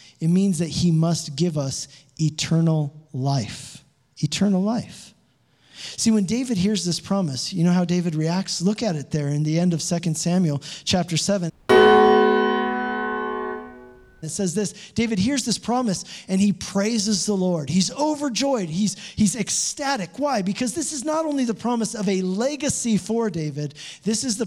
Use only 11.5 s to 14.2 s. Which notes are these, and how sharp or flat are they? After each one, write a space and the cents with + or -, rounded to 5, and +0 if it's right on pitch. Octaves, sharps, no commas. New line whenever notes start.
G#3 +45 B3 +0 F#4 +20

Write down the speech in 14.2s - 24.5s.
It says this David hears this promise and he praises the Lord. He's overjoyed, he's, he's ecstatic. Why? Because this is not only the promise of a legacy for David, this is the